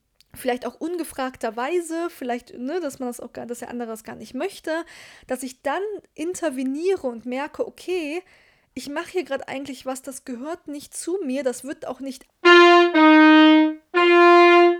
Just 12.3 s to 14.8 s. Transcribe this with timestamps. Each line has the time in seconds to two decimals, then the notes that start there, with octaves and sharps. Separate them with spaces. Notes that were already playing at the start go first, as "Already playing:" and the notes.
12.45 F4
12.94 D#4
13.95 F4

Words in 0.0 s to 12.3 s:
vielleicht auch ungefragterweise, vielleicht, ne, dass man das auch gar, dass der andere das gar nicht möchte, dass ich dann interveniere und merke, okay, ich mache hier gerade eigentlich was, das gehört nicht zu mir, das wird auch nicht